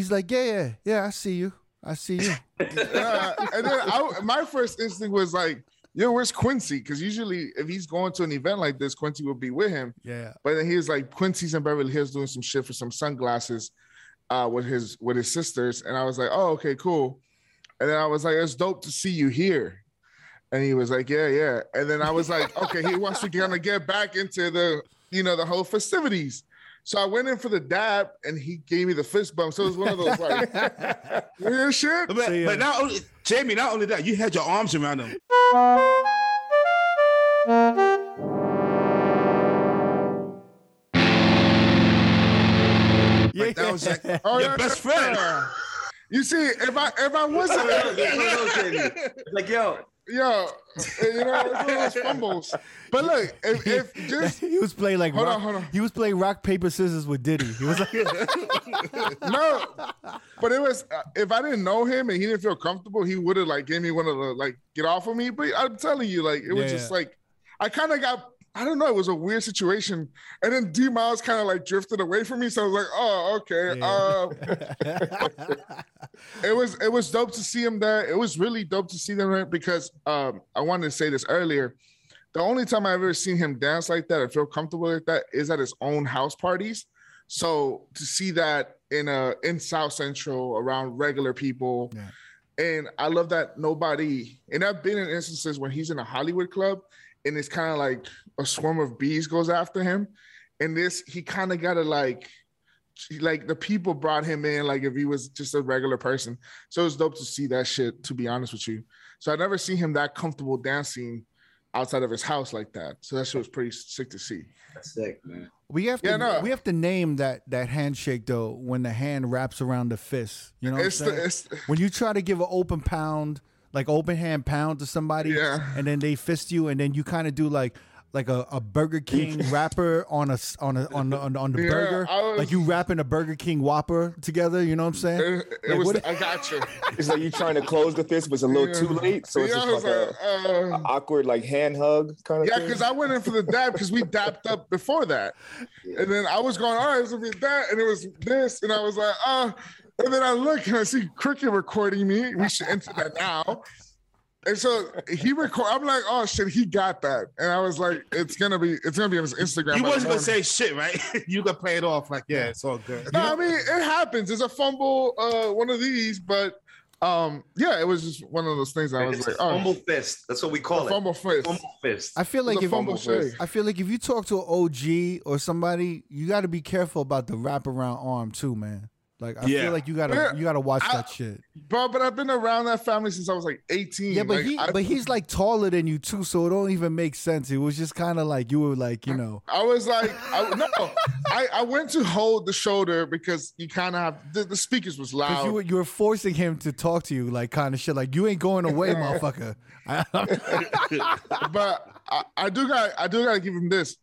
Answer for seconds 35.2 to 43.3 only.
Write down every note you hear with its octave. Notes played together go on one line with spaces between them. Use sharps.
B4
B3
C5
G#5
D5
F5
D5
A#3
G4
G#2 B2 D3 E3 F#3 G3
F2 A2